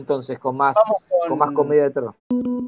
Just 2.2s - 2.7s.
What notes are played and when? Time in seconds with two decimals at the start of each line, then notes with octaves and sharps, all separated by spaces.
2.31 B3
2.45 B3